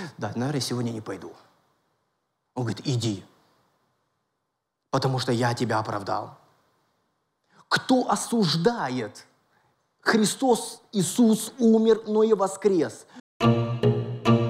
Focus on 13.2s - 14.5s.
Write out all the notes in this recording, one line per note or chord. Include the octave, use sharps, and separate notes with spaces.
A#2 A#3 E4
A#1
A#2 A#3 E4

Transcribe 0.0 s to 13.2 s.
Да, наверное, сегодня не пойду. Он говорит, иди, потому что я тебя оправдал. Кто осуждает Христос Иисус умер, но и воскрес.